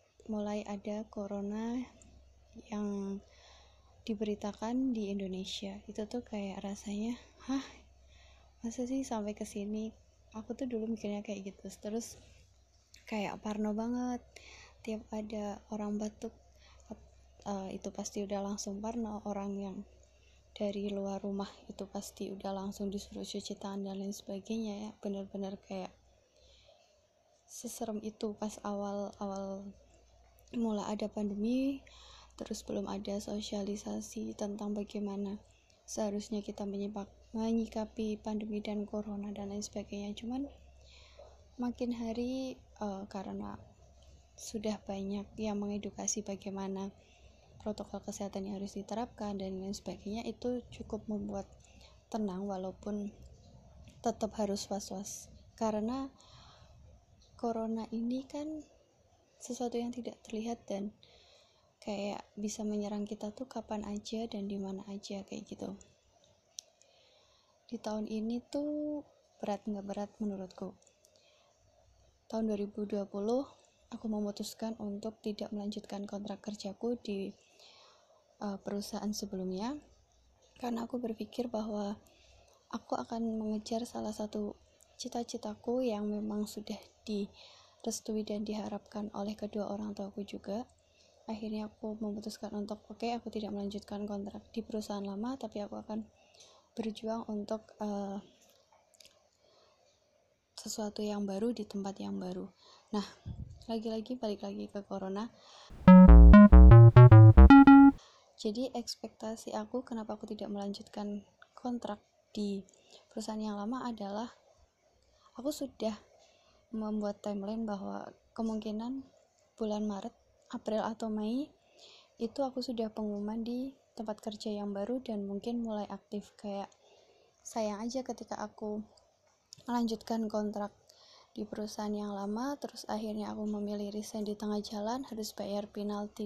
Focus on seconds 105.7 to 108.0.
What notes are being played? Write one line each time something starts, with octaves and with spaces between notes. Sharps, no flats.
F#3
A#1
G#3
B1
A#2
B2
A2
C2
C#4
C#4